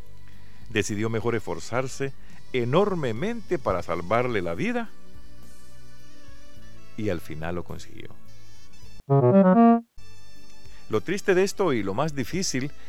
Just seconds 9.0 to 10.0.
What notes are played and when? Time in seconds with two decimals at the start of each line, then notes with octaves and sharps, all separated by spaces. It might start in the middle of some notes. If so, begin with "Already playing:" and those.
9.10 C#3
9.21 B2
9.32 G3
9.43 F#3
9.54 A#3